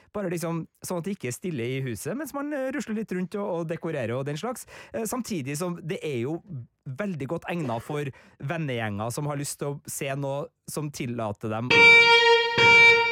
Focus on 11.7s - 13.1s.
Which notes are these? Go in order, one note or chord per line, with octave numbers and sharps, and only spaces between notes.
A#4
A#4